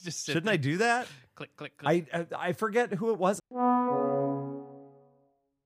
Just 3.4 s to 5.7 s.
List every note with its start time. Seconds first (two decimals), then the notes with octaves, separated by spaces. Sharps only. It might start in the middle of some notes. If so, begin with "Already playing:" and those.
3.54 B3
3.91 C#3